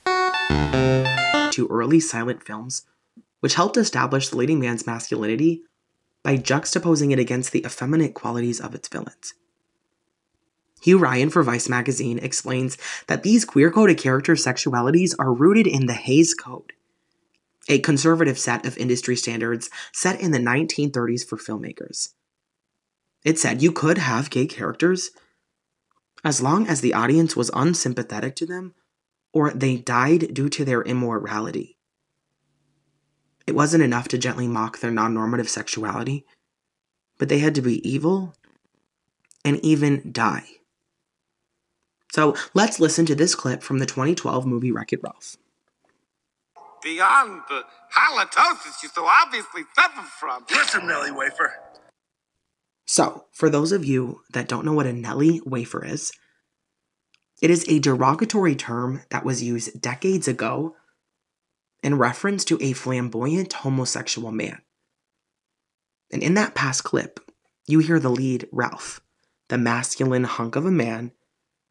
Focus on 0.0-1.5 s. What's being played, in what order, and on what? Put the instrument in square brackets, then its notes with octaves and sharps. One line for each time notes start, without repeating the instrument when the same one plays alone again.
[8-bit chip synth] F#4
A5
D2
C3
A5
F5
D4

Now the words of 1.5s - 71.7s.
to early silent films, which helped establish the leading man's masculinity by juxtaposing it against the effeminate qualities of its villains. Hugh Ryan for Vice magazine explains that these queer coded character sexualities are rooted in the Hays Code, a conservative set of industry standards set in the 1930s for filmmakers. It said you could have gay characters as long as the audience was unsympathetic to them or they died due to their immorality. It wasn't enough to gently mock their non normative sexuality, but they had to be evil and even die. So let's listen to this clip from the 2012 movie Wreck It Ralph. Beyond the halitosis you so obviously suffer from. Listen, Nelly Wafer. So, for those of you that don't know what a Nelly wafer is, it is a derogatory term that was used decades ago in reference to a flamboyant homosexual man. And in that past clip, you hear the lead, Ralph, the masculine hunk of a man,